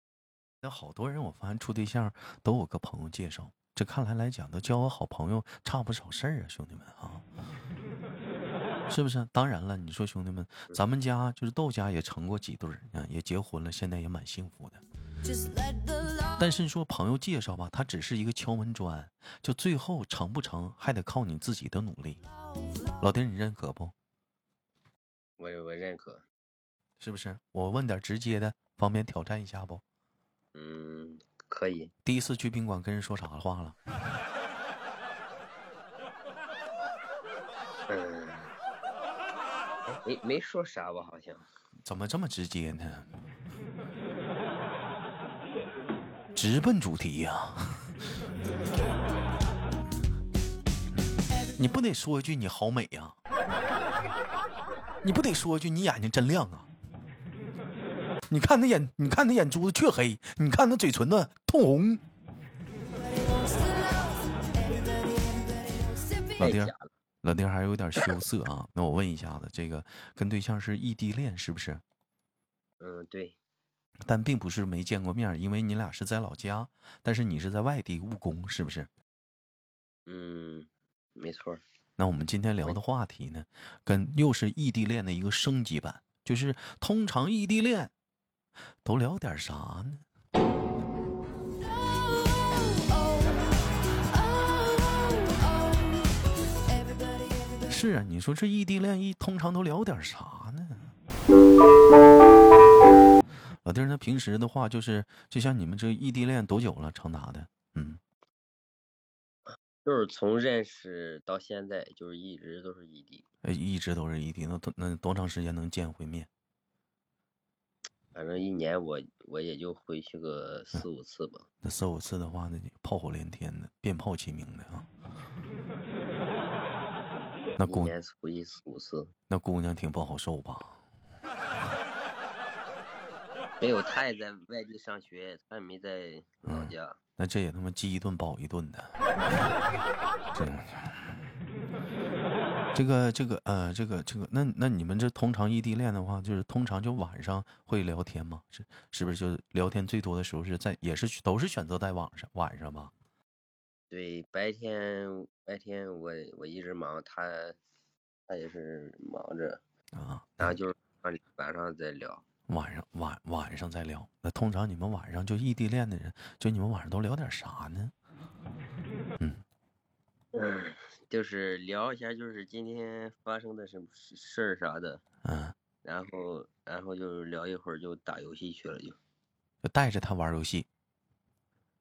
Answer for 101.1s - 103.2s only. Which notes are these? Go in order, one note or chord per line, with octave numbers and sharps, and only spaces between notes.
D4 G4 B4
A4 E5 B5 D6
D4 A4 D5 A5 D6
E4 A4 G5 D6
A4 E5 B5 D6
D4 G4 B4 G5